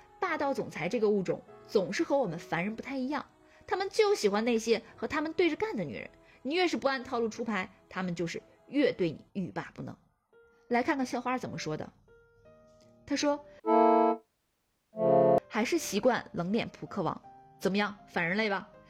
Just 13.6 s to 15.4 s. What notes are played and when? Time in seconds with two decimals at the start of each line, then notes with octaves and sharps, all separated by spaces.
13.66 A#3 E4 A4
14.95 C#3 F3 A3